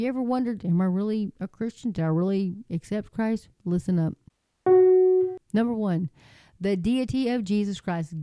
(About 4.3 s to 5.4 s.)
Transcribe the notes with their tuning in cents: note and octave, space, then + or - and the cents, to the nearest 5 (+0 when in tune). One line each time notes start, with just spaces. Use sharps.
F#4 +0